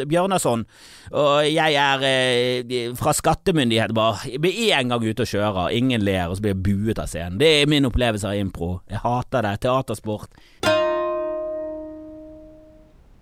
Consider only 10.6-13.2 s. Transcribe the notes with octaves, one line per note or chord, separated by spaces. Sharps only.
D#4 F4 F5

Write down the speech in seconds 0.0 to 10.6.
Bjørnarsson, og jeg er eh, fra skattemyndighet, bare. Blir én gang ute og kjører, ingen ler, og så blir jeg buet av scenen. Det er min opplevelse av impro. Jeg hater det. Teatersport.